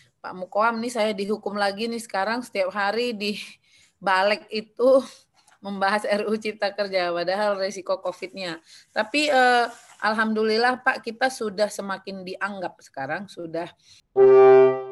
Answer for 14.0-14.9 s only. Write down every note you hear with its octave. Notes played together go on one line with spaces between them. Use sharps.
C3 G4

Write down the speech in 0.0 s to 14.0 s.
Pak Mukoam nih saya dihukum lagi nih sekarang setiap hari di balik itu membahas RUU Cipta Kerja, padahal resiko COVID-nya. Tapi eh, alhamdulillah Pak kita sudah semakin dianggap sekarang, sudah